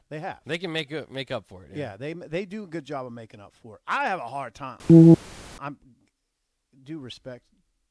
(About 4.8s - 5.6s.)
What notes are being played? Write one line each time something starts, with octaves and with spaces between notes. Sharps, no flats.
E3